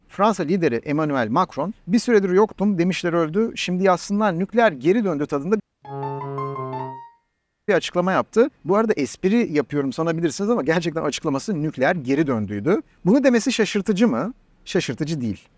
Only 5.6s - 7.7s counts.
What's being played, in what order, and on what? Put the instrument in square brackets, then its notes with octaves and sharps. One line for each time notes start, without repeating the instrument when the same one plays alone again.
[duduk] C#3 [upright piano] G#5
[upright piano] A5
[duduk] C#3 [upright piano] B5
[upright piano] C6
[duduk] C3 [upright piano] C6
[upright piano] A5
A#5